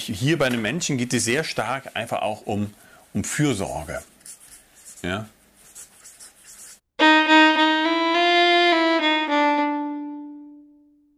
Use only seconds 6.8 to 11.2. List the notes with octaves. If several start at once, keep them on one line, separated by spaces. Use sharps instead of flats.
D#4
D#4
D#4
E4
F4
E4
D#4
D4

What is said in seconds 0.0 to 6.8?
hier bei den Menschen geht es sehr stark einfach auch um, um Fürsorge. Ja?